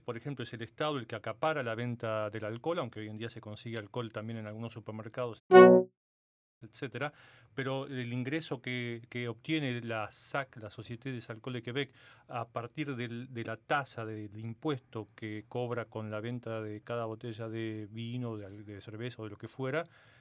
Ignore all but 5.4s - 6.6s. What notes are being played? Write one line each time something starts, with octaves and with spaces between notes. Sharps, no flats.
B2 F#3 F#4